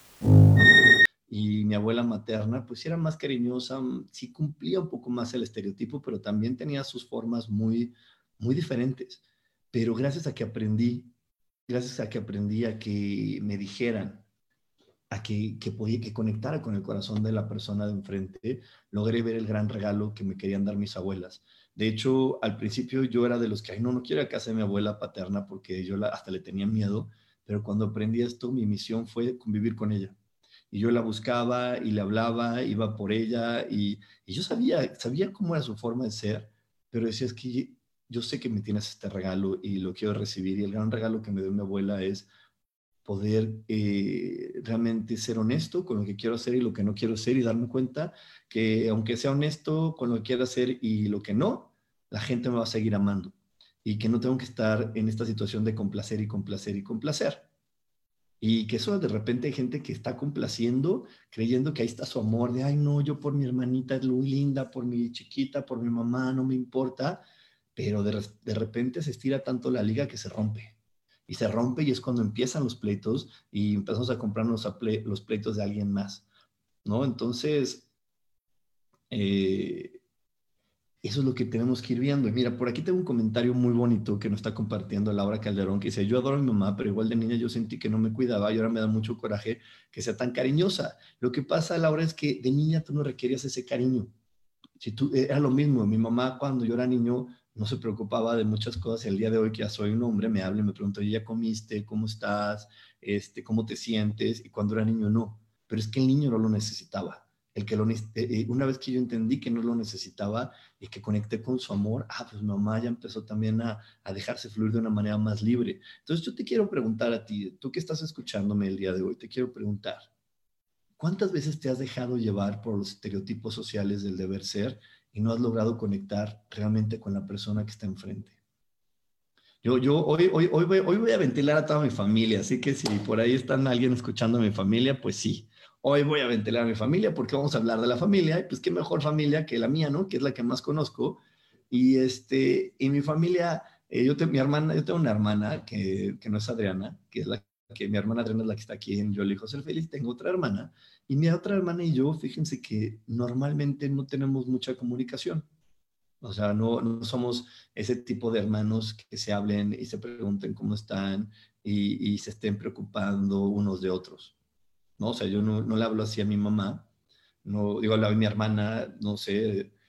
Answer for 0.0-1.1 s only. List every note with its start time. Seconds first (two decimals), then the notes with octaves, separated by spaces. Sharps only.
0.25 G#1
0.63 A#6